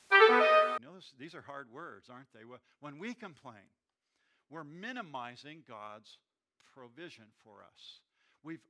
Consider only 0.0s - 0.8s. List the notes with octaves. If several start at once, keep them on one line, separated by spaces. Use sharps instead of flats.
G4
A4
B3
D#5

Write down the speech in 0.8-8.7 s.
know this, these are hard words, aren't they? When we complain, we're minimizing God's provision for us. We've